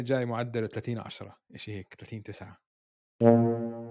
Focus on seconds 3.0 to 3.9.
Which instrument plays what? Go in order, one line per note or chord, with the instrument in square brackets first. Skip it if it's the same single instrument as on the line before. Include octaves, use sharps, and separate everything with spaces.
[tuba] A#2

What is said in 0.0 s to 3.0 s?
الجاي معدله 30 10 شيء هيك 30 9